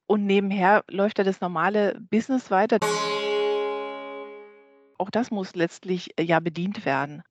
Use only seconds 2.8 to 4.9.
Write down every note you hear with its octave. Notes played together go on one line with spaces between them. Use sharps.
G#3 C#4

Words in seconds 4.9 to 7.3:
Auch das muss letztlich äh, ja bedient werden.